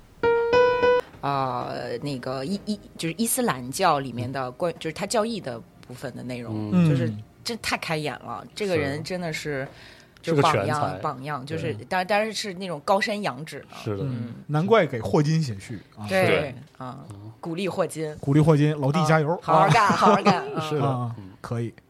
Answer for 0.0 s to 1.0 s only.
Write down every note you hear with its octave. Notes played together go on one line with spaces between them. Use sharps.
A#4
B4
B4